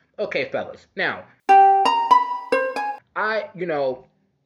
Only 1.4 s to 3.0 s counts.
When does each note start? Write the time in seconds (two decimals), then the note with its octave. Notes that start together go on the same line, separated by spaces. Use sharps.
1.49 G4
1.85 A#5
2.11 B5
2.52 C5
2.76 G#5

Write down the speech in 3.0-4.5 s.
I, you know,